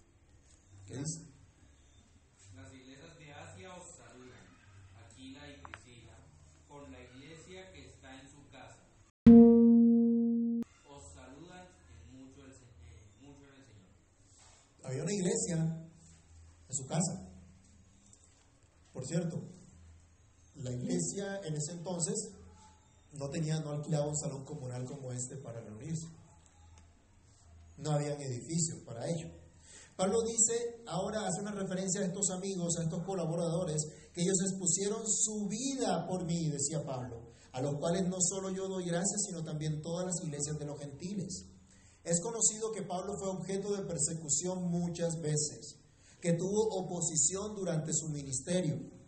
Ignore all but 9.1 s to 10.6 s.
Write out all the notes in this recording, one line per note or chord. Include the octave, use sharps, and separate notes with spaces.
A#3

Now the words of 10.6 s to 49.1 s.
Os saludan en mucho, el, eh, el Señor. Había una iglesia en su casa. Por cierto, la iglesia en ese entonces no tenía, no alquilaba un salón comunal como este para reunirse. No habían edificios para ello. Pablo dice, ahora hace una referencia a estos amigos, a estos colaboradores, que ellos expusieron su vida por mí, decía Pablo, a los cuales no solo yo doy gracias, sino también todas las iglesias de los gentiles. Es conocido que Pablo fue objeto de persecución muchas veces, que tuvo oposición durante su ministerio.